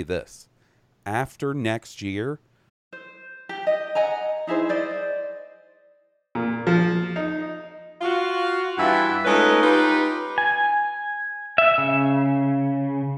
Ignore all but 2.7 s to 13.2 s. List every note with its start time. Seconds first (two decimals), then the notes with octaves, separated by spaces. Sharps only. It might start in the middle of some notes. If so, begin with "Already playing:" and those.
2.93 C5
3.49 G4
3.67 D#5
3.95 D#5 F#5 G#5 A#5
4.47 D#4 E4 G#4 C5
4.69 C5 D5 D#5
6.35 A#2
6.67 F3
7.16 D#4
8.02 F4 F#4 F5
8.78 G2 E3 F4 E5 F#5
9.25 G#3 A3 C#4 D#4 F4 B4
9.63 D#4 F4 G4 B4
10.38 G#5
11.58 E5
11.78 C#3